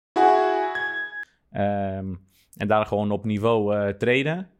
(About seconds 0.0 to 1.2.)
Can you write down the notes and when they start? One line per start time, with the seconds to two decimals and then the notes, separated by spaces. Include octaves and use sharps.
0.16 E4 F#4 G#4 F#5 G#5
0.75 G#6